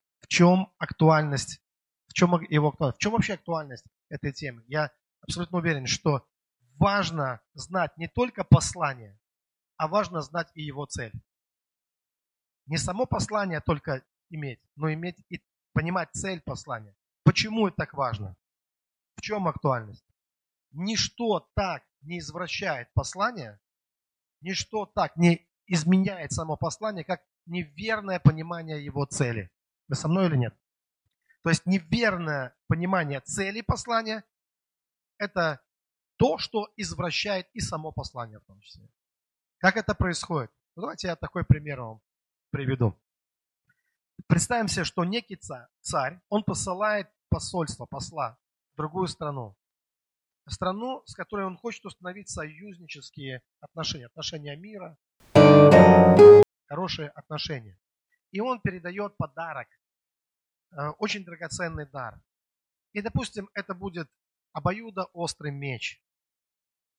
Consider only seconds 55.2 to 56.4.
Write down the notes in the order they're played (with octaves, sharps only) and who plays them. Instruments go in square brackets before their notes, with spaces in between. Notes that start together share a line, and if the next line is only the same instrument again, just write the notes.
[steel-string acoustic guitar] G2 D3 D#4 D5
F#2 F3 F#3 D#5
G#2 G#4